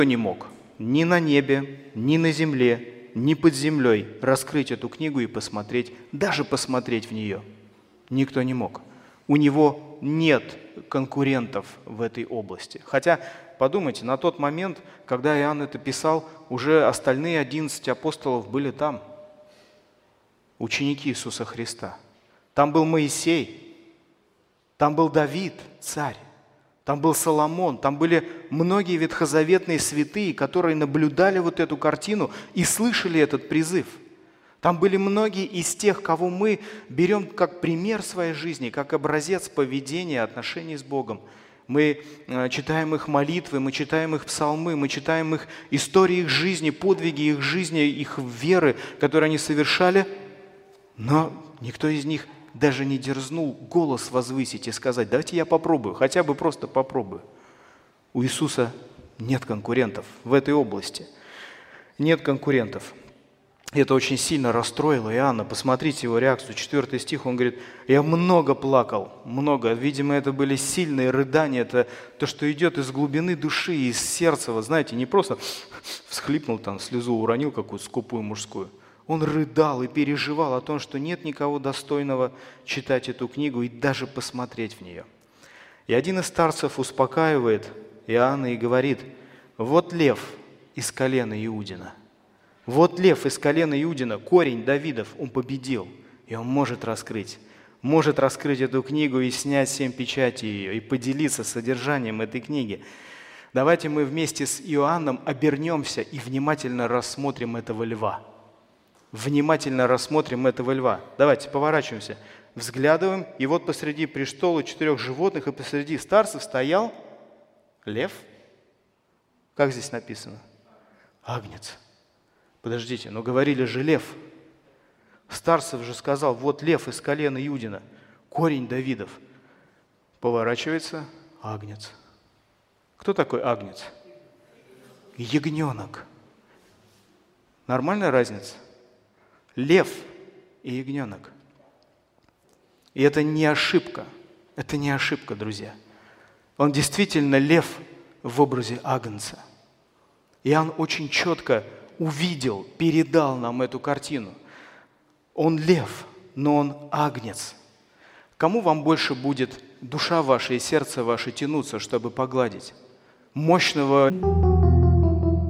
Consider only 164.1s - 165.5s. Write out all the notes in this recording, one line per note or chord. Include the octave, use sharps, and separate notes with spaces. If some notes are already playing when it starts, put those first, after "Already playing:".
Already playing: F#3
E2 G4
E2 F#4
B2 F4
E2 F4
F#3 E4
E2 E4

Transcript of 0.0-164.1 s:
не мог ни на небе, ни на земле, ни под землей раскрыть эту книгу и посмотреть, даже посмотреть в нее. Никто не мог. У него нет конкурентов в этой области. Хотя, подумайте, на тот момент, когда Иоанн это писал, уже остальные 11 апостолов были там, ученики Иисуса Христа. Там был Моисей, там был Давид, царь, там был Соломон, там были многие ветхозаветные святые, которые наблюдали вот эту картину и слышали этот призыв– там были многие из тех, кого мы берем как пример своей жизни, как образец поведения, отношений с Богом. Мы э, читаем их молитвы, мы читаем их псалмы, мы читаем их истории их жизни, подвиги их жизни, их веры, которые они совершали, но никто из них даже не дерзнул голос возвысить и сказать, давайте я попробую, хотя бы просто попробую. У Иисуса нет конкурентов в этой области. Нет конкурентов. Это очень сильно расстроило Иоанна. Посмотрите его реакцию. Четвертый стих, он говорит, я много плакал, много. Видимо, это были сильные рыдания. Это то, что идет из глубины души, из сердца. Вы знаете, не просто всхлипнул там, слезу уронил какую-то скупую мужскую. Он рыдал и переживал о том, что нет никого достойного читать эту книгу и даже посмотреть в нее. И один из старцев успокаивает Иоанна и говорит, вот лев из колена Иудина– вот лев из колена Иудина, корень Давидов, он победил, и он может раскрыть. Может раскрыть эту книгу и снять семь печатей ее, и поделиться содержанием этой книги. Давайте мы вместе с Иоанном обернемся и внимательно рассмотрим этого льва. Внимательно рассмотрим этого льва. Давайте поворачиваемся, взглядываем, и вот посреди престола четырех животных и посреди старцев стоял лев. Как здесь написано? Агнец. Подождите, но говорили же лев. Старцев же сказал, вот лев из колена Юдина, корень Давидов. Поворачивается агнец. Кто такой агнец? Ягненок. Нормальная разница? Лев и ягненок. И это не ошибка. Это не ошибка, друзья. Он действительно лев в образе агнца. И он очень четко увидел, передал нам эту картину. Он лев, но он агнец. Кому вам больше будет душа ваша и сердце ваше тянуться, чтобы погладить? Мощного